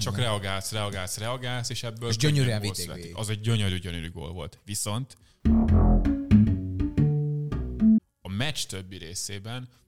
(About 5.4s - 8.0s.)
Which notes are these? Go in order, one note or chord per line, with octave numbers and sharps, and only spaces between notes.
D1
E1
C#4
G#2
F#2
D4
D3
B1
A3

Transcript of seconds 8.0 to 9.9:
a meccs többi részében